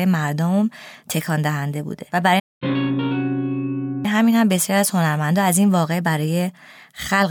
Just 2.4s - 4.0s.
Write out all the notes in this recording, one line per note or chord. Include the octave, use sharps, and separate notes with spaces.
C3 F#3 C#4 C5
C#5
A#4
F#4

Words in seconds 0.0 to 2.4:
مردم تکان دهنده بوده و برای